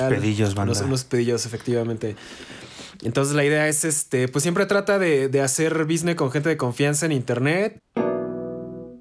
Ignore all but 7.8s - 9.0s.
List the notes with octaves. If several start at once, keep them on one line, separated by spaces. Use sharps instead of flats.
B1 E3 A#3 B3 D4 F#4 E5 D6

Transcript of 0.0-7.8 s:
general... pedillos, banda. unos- unos pedillos, efectivamente. Entonces la idea es, este, pues siempre trata de, de hacer business con gente de confianza en internet,